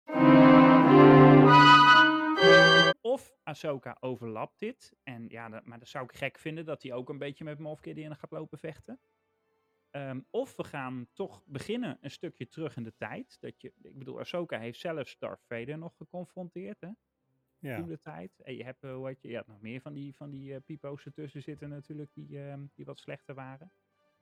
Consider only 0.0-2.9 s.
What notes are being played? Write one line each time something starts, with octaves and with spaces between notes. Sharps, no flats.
D3 E3 C4 D#4
D3 C4 F4 G4
B5 D#6 F#6
D#4
E3 G4 C#5 G6 B6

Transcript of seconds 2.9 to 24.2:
of Ahsoka overlapt dit. En ja, dat, maar dat zou ik gek vinden dat hij ook een beetje met Moff Gideon gaat lopen vechten. Ehm, of we gaan toch beginnen een stukje terug in de tijd. Dat je, ik bedoel, Ahsoka heeft zelfs Darth Vader nog geconfronteerd. Hè? Ja. toen de tijd. En je hebt, eh, hoe heet je, je nog meer van die, van die eh, pipo's ertussen zitten natuurlijk, die, ehm, die wat slechter waren.